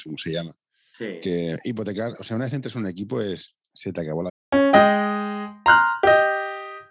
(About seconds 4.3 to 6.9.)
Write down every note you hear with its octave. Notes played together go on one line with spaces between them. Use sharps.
C#4
G#3 D#5 G5
A#5 C6 F6 F#6
G4 D#5